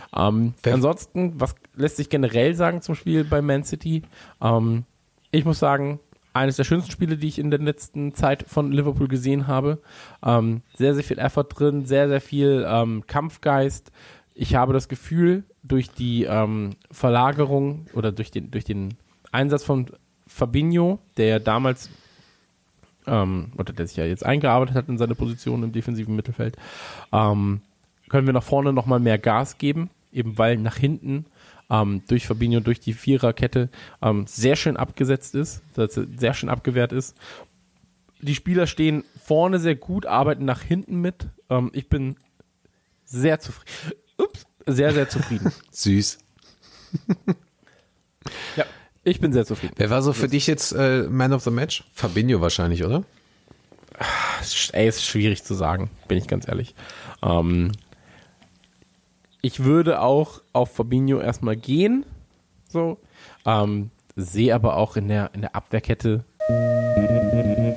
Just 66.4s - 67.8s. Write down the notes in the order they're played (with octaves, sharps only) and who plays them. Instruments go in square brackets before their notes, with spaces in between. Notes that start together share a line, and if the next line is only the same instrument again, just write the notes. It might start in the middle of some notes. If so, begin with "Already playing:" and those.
Already playing: [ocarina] D#5
[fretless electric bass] A#2
G#2
A#2
G#2
A#2
G#2
A#2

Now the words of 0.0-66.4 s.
Ähm, ansonsten, was lässt sich generell sagen zum Spiel bei Man City? Ähm, ich muss sagen, eines der schönsten Spiele, die ich in der letzten Zeit von Liverpool gesehen habe. Ähm, sehr, sehr viel Effort drin, sehr, sehr viel ähm, Kampfgeist. Ich habe das Gefühl, durch die ähm, Verlagerung oder durch den, durch den Einsatz von Fabinho, der ja damals ähm, oder der sich ja jetzt eingearbeitet hat in seine Position im defensiven Mittelfeld, ähm, können wir nach vorne nochmal mehr Gas geben, eben weil nach hinten ähm, durch Fabinho, durch die Viererkette ähm, sehr schön abgesetzt ist, dass sehr schön abgewehrt ist. Die Spieler stehen vorne sehr gut, arbeiten nach hinten mit. Ähm, ich bin sehr zufrieden. Ups, sehr, sehr zufrieden. Süß. ja, ich bin sehr zufrieden. Wer war so für dich jetzt äh, Man of the Match? Fabinho wahrscheinlich, oder? Ey, ist schwierig zu sagen, bin ich ganz ehrlich. Ähm, ich würde auch auf Fabinho erstmal gehen, so. Ähm, sehe aber auch in der, in der Abwehrkette